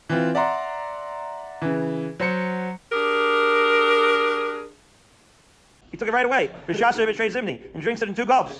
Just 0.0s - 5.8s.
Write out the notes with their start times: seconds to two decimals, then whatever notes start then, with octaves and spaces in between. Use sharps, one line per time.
0.09 E3 C4 F4
0.35 D5 E5 F#5 A#5 C6
1.62 C#3 E3
2.20 F#3 C5 C#7
2.92 D4 G4 G#4 A#4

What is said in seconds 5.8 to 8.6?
He took it right away. And drinks it in two gulps.